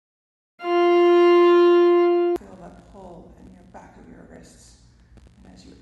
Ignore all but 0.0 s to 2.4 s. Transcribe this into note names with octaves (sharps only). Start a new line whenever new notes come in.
F4 F5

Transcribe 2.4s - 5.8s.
Feel that pull in your back of your wrists. And as you